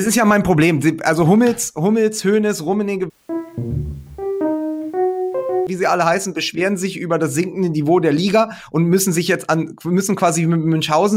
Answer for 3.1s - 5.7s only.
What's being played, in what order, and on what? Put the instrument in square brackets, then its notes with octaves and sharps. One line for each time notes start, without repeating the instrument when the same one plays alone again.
[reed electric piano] E4
A#2
D2
C#2
G4
D#4
F#4
C5
F#4